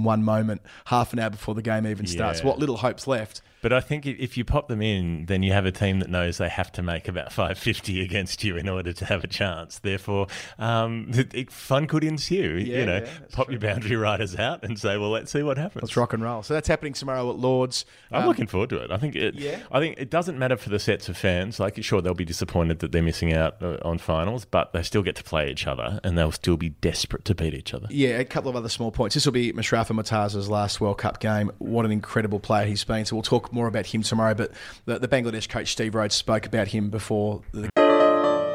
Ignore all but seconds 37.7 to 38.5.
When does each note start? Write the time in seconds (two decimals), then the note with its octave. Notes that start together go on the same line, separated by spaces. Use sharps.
37.76 D4 F4 A4 C#5 D#5
37.89 D5
38.00 D#5
38.24 D5